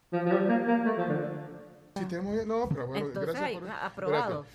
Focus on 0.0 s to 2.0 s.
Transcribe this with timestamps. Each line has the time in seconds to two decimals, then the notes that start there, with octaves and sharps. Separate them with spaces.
0.13 F3
0.26 F3
0.32 G3
0.49 A#3
0.68 A#3
0.86 A3
0.98 F3
1.09 D3